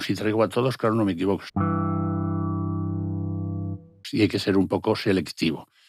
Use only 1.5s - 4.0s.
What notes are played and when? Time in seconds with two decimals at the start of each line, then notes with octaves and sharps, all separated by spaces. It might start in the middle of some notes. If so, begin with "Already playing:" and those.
1.56 G2 E3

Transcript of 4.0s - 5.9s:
Y hay que ser un poco selectivo.